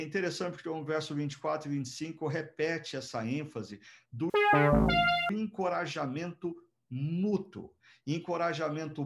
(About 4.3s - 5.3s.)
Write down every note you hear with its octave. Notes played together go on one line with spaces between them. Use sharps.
G#4
D3
A1
F5
F5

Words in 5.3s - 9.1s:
encorajamento mútuo. Encorajamento